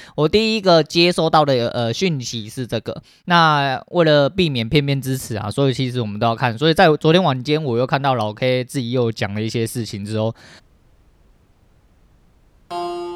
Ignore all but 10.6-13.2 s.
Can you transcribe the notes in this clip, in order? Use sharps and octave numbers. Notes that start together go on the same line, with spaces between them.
F3